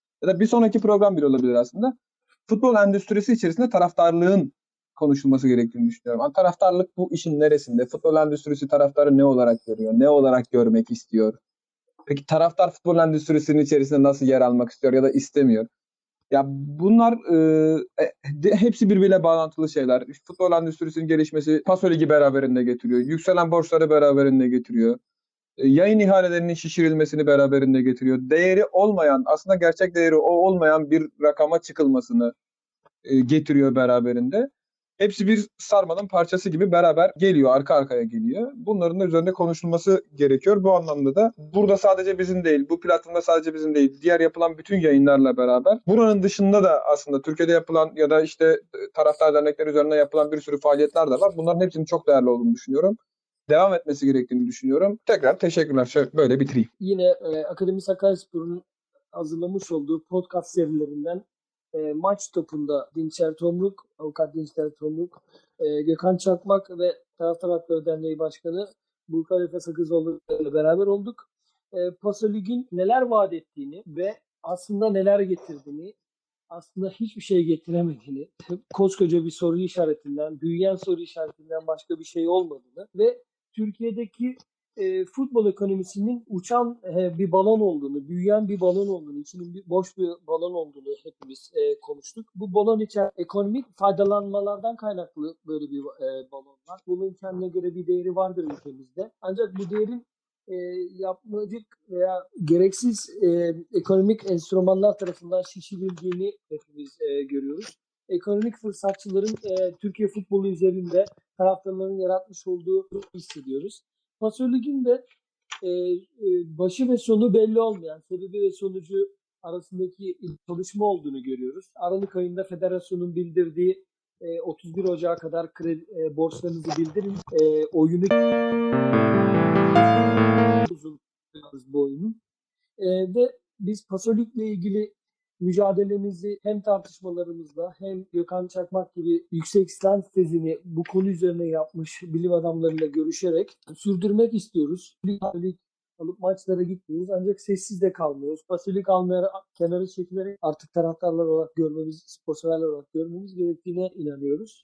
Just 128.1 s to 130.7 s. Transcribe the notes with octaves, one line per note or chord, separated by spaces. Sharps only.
A#3 D5
A#3
A#3
C3
A2
G3
E3
G3
A2 F5
A#3
A2
A#3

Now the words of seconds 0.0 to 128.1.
ya da bir sonraki program bile olabilir aslında. Futbol endüstrisi içerisinde taraftarlığın konuşulması gerektiğini düşünüyorum. Yani taraftarlık bu işin neresinde? Futbol endüstrisi taraftarı ne olarak görüyor? Ne olarak görmek istiyor? Peki taraftar futbol endüstrisinin içerisinde nasıl yer almak istiyor ya da istemiyor? Ya bunlar e, e, hepsi birbiriyle bağlantılı şeyler. Futbol endüstrisinin gelişmesi Paso Ligi beraberinde getiriyor. Yükselen borçları beraberinde getiriyor. E, yayın ihalelerinin şişirilmesini beraberinde getiriyor. Değeri olmayan, aslında gerçek değeri o olmayan bir rakama çıkılmasını e, getiriyor beraberinde. Hepsi bir sarmalın parçası gibi beraber geliyor, arka arkaya geliyor. Bunların da üzerinde konuşulması gerekiyor. Bu anlamda da burada sadece bizim değil, bu platformda sadece bizim değil, diğer yapılan bütün yayınlarla beraber buranın dışında da aslında Türkiye'de yapılan ya da işte e, taraftar dernekleri üzerine yapılan bir sürü faaliyetler de var. Bunların hepsinin çok değerli olduğunu düşünüyorum. Devam etmesi gerektiğini düşünüyorum. Tekrar teşekkürler. Böyle bitireyim. Yine e, Akademi Sakaryaspor'un hazırlamış olduğu podcast serilerinden e, maç topunda Dinçer Tomruk, Avukat Dinçer Tomruk, e, Gökhan Çakmak ve Taraftar Hakları Derneği Başkanı Burkan Efe Sakızoğlu ile beraber olduk. E, Paso Lig'in neler vaat ettiğini ve aslında neler getirdiğini, aslında hiçbir şey getiremediğini, koskoca bir soru işaretinden, büyüyen soru işaretinden başka bir şey olmadığını ve Türkiye'deki e, futbol ekonomisinin uçan e, bir balon olduğunu, büyüyen bir balon olduğunu, içinin bir, boş bir balon olduğunu hepimiz e, konuştuk. Bu balon içer ekonomik faydalanmalardan kaynaklı böyle bir e, balon var. Bunun kendine göre bir değeri vardır ülkemizde. Ancak bu değerin e, yapmacık veya gereksiz e, ekonomik enstrümanlar tarafından şişirildiğini hepimiz e, görüyoruz. Ekonomik fırsatçıların e, Türkiye futbolu üzerinde taraftarların yaratmış olduğu hissediyoruz. Pasör Lig'in de e, e, başı ve sonu belli olmayan, sebebi ve sonucu arasındaki çalışma olduğunu görüyoruz. Aralık ayında federasyonun bildirdiği e, 31 Ocağı kadar kredi, e, borçlarınızı bildirin. E, oyunu